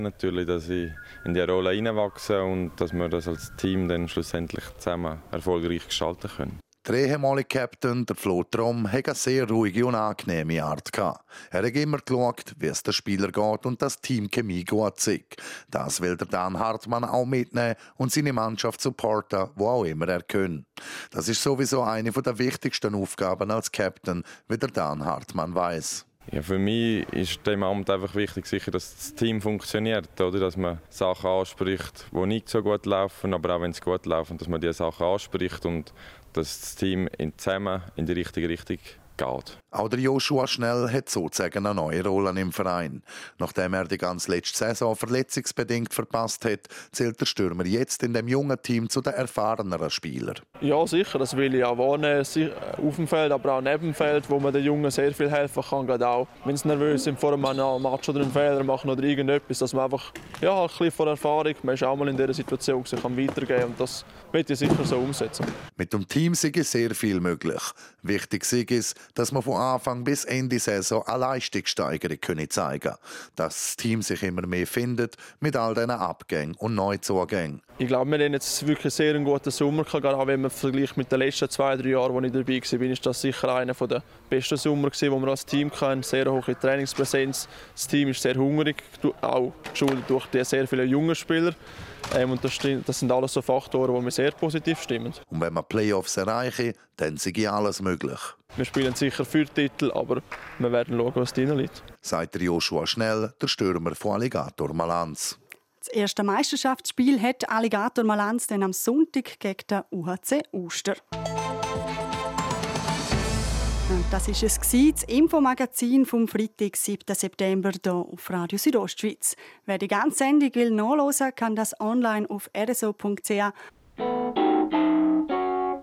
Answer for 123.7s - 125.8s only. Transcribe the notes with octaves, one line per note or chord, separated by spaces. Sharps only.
E2 A3 B3
A3 C#4 D#4 F#4 G4 A4
F#2 D#4 E5 A5
C#4 F#4 C#5